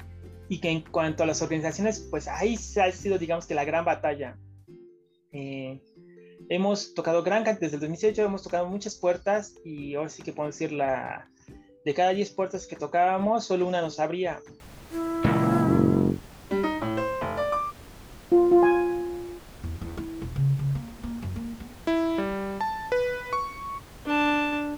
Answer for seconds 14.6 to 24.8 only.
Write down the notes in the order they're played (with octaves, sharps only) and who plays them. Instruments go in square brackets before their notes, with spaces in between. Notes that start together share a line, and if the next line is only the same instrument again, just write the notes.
[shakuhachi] E4
[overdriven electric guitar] C#2 [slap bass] A#2 E3 A#3
[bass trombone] F#1
[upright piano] G3
D#4
A2
C5
F1
D5
D6
[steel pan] F4
F4
G#5
[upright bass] E2
E2
E4
E1
C#3
C#3
A#3
A#3
F#2
A#3
B3
[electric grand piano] E4
G3
A5
B4
C#6
[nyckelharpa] D4 A5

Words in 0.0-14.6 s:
Y que en cuanto a las organizaciones, pues ahí se ha sido, digamos que la gran batalla. Eh, hemos tocado gran cantidad, desde el 2018 hemos tocado muchas puertas y ahora sí que puedo decir, la, de cada 10 puertas que tocábamos, solo una nos abría.